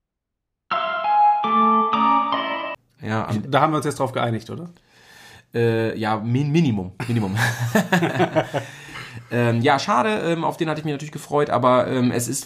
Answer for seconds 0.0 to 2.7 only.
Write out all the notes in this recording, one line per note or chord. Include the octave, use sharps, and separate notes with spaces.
E5 F5 C6 E6 F6
G#5
A3 A4 D6
C#4 D5 A#5 D6 D#6
E4 D5 D#5 C6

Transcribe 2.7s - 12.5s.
Ja, am, Da haben wir uns jetzt drauf geeinigt, oder? Äh, ja, min Minimum. Minimum. ähm, ja, schade, ähm, auf den hatte ich mich natürlich gefreut, aber ähm, es ist